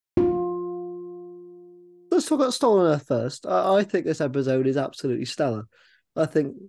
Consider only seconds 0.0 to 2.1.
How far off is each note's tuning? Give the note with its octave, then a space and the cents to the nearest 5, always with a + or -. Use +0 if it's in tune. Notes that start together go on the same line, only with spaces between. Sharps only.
F4 +15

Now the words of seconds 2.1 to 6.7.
let's talk about Stolen Earth first. I, I think this episode is absolutely stellar. I think